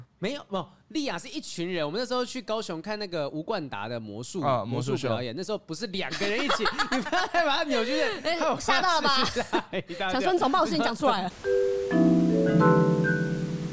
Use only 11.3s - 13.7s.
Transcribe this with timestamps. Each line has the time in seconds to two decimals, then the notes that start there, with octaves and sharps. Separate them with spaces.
11.44 G4 B4
11.91 F3 B3 C#4 D#4 E4 E5
12.30 A4 C#5
12.46 D3 E3 F3 G#3 D#4
12.59 G4 B4 A5 C6 E6 F#6
13.04 F#6 G6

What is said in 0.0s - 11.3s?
没有，不，丽亚是一群人。我们那时候去高雄看那个吴冠达的魔术啊，魔术表演。那时候不是两个人一起， 你不要再把它扭曲了， 哎，吓到了吧？想说你总把我事情讲出来了。